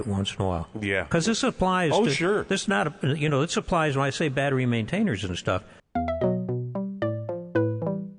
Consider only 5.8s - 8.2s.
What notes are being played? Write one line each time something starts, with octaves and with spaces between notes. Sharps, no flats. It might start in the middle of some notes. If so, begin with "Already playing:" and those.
E2 F5
E5
B2 F#3 D#5
B2
G3
A2 D5
F3
A2 B4
E3 G3